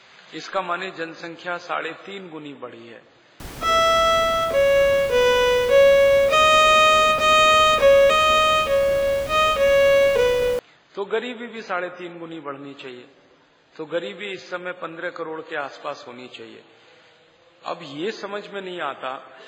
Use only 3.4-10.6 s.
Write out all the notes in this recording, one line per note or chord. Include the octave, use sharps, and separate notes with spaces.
E5
C#5
B4
C#5
D#5
D#5
C#5
D#5
C#5
D#5
C#5
B4